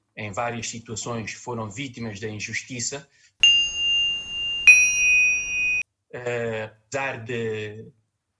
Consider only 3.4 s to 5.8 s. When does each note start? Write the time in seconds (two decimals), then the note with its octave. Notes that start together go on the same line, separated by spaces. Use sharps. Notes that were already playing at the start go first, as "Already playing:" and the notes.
3.43 F7
4.67 D#7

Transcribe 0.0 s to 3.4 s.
em várias situações, foram vítimas da injustiça,